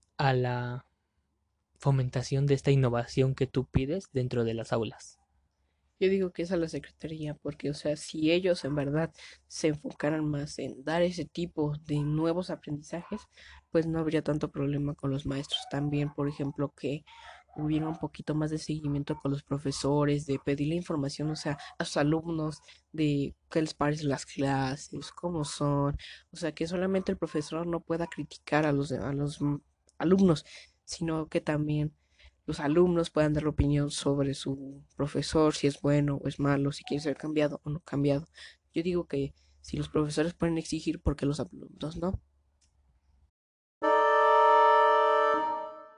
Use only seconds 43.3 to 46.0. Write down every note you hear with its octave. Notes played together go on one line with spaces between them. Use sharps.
D#4 A4 D5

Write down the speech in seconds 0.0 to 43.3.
a la fomentación de esta innovación que tú pides dentro de las aulas? Yo digo que es a la secretaría, porque, o sea, si ellos en verdad se enfocaran más en dar ese tipo de nuevos aprendizajes, pues no habría tanto problema con los maestros. También, por ejemplo, que hubiera un poquito más de seguimiento con los profesores, de pedirle información, o sea, a sus alumnos, de qué les parecen las clases, cómo son, o sea, que solamente el profesor no pueda criticar a los, a los alumnos, sino que también los alumnos puedan dar opinión sobre su profesor, si es bueno o es malo, si quiere ser cambiado o no cambiado. Yo digo que si los profesores pueden exigir, ¿por qué los alumnos no?